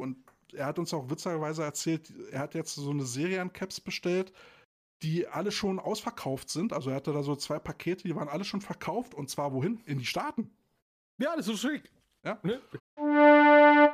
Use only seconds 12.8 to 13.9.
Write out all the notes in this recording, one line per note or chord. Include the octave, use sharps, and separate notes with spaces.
D4